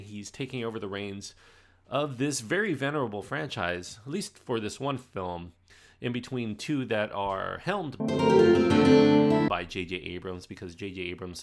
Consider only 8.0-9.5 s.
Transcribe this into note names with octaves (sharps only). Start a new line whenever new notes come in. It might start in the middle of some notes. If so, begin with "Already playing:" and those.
Already playing: D3 A3 C4
C5
A#4
G4
F4
C4
D3 A3 C4 D4
D4
E4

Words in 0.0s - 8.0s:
He's taking over the reins of this very venerable franchise, at least for this one film, in between two that are helmed